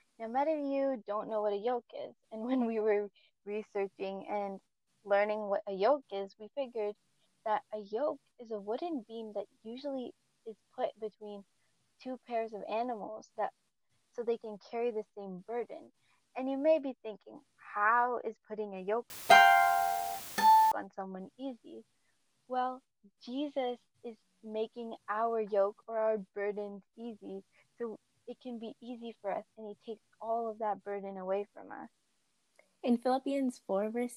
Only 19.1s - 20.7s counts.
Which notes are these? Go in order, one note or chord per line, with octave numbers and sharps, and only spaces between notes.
A#4 F5 G5 C6
A5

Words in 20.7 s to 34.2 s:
on someone easy? Well, Jesus is making our yoke or our burdens easy so it can be easy for us and he takes all of that burden away from us. In Philippians 4, verse